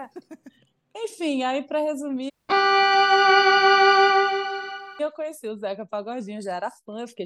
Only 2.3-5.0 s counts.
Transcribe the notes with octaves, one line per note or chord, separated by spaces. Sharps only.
G4 F#6